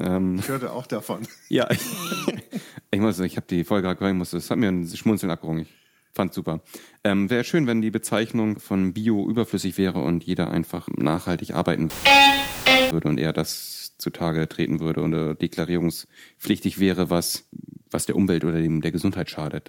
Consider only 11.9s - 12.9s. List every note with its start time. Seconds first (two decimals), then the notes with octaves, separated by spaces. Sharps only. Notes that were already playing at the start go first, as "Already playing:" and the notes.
12.07 C#4
12.68 C4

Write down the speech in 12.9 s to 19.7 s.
würde und eher das zutage treten würde oder deklarierungspflichtig wäre, was, was der Umwelt oder dem, der Gesundheit schadet.